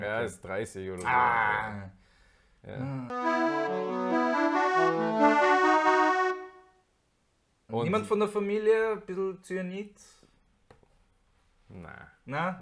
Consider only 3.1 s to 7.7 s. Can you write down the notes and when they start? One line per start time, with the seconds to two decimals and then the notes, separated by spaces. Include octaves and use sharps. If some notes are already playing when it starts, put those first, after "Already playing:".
Already playing: B3
3.23 E4
3.46 D3
3.68 F#3
3.89 B3
4.11 E4
4.33 D4
4.54 F#4
4.76 E3
4.98 A3
5.19 D4
5.41 F#4
5.63 D#4
5.85 F#4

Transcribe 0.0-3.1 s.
er ist 30 oder so. ah. Ja.